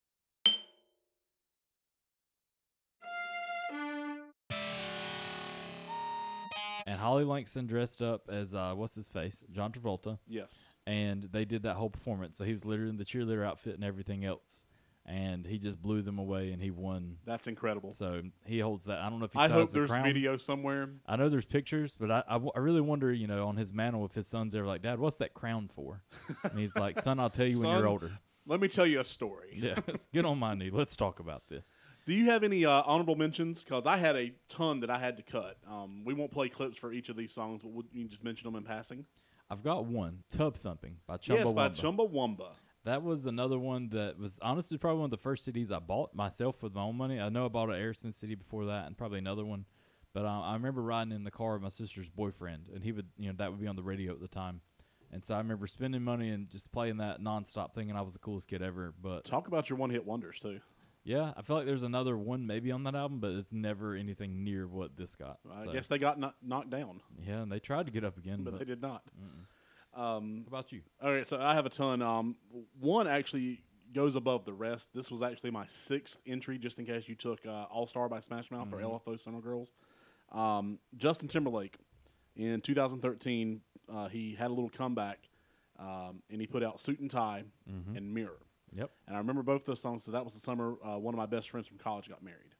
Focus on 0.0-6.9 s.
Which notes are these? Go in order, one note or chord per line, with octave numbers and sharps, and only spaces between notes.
G7
F5
D4
G#3 D5 E5
F#4
A#5
D#5 G#5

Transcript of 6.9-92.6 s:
and Holly Langston dressed up as uh, what's his face, John Travolta, yes. and they did that whole performance. So he was literally in the cheerleader outfit and everything else, and he just blew them away, and he won. That's incredible. So he holds that. I don't know if he I hope the there's crown. video somewhere. I know there's pictures, but I, I, w- I really wonder, you know, on his mantle if his son's ever like, Dad, what's that crown for? And he's like, Son, I'll tell you when you're older. Let me tell you a story. Yeah, get on my knee. Let's talk about this. Do you have any uh, honorable mentions? Because I had a ton that I had to cut. Um, we won't play clips for each of these songs, but would you just mention them in passing? I've got one, Tub Thumping by Chumbawamba. yes, by Chumbawamba. That was another one that was honestly probably one of the first CDs I bought myself with my own money. I know I bought an Aerosmith CD before that, and probably another one. But I remember riding in the car with my sister's boyfriend, and he would, you know, that would be on the radio at the time. And so I remember spending money and just playing that nonstop, thinking I was the coolest kid ever. But Talk about your one hit wonders, too. Yeah, I feel like there's another one maybe on that album, but it's never anything near what this got. I So, guess they got kno- knocked down, yeah, and they tried to get up again. but But, they did not. What about you? All right, so I have a ton. Um, one actually goes above the rest. This was actually my sixth entry, just in case you took uh, All Star by Smash Mouth for LFO Summer Girls. Um, Justin Timberlake in 2013, uh, he had a little comeback, um, and he put out Suit and Tie and Mirror. Yep. And I remember both those songs. So that was the summer uh, one of my best friends from college got married.